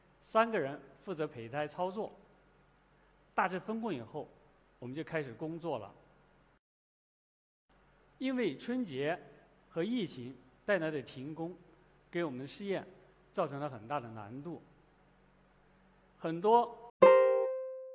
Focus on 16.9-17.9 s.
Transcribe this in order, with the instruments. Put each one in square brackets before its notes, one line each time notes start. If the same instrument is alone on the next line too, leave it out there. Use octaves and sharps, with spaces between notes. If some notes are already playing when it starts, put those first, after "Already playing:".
[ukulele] G4 A#4 C5